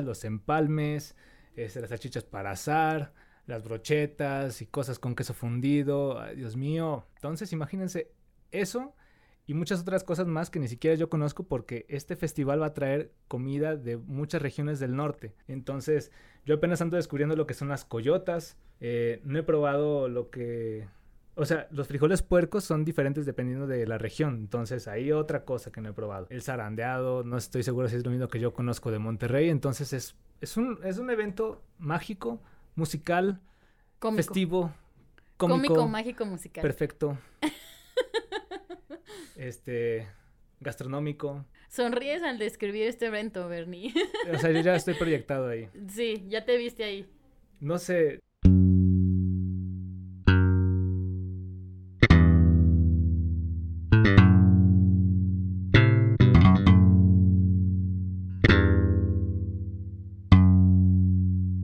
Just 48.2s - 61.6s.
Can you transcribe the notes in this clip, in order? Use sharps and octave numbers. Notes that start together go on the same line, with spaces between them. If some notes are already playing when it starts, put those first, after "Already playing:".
F#2
F#2
A2
E2 G2
A2
G2
F#2 A2
A2 C3
G2 B2
E2
F#2
G2
F#2 A2
A2
E2 G2
F#2